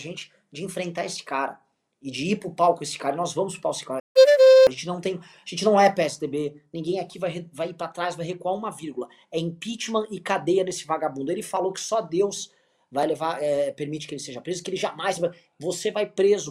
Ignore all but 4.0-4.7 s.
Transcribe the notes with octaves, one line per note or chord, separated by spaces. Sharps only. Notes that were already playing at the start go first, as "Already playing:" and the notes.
C5
D5
C5